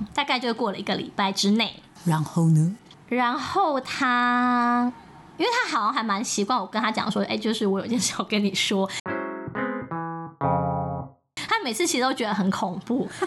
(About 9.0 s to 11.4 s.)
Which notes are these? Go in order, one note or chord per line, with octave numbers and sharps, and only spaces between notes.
F#3 G#3 C#4 E4 C5
G#3 B3 C4
E3
F2 C#3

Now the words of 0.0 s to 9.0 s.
大概就过了一个礼拜之内。然后呢？然后他，因为他好像还蛮习惯我跟他讲说，哎，就是我有件事要跟你说。